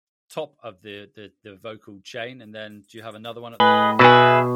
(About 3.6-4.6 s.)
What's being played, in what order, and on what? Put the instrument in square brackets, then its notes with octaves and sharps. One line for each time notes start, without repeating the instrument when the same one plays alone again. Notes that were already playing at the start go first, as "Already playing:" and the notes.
Already playing: [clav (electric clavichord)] A2 [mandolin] G#4 B4 D#5
[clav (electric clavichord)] B2 [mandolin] G#4 B4 E5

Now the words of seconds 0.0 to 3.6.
top of the, the, the vocal chain, and then do you have another one at